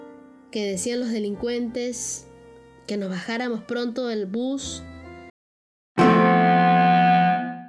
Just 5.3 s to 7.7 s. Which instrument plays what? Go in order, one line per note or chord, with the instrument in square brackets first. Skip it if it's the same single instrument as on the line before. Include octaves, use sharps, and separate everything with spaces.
[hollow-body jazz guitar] F3 A3 C4 [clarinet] B3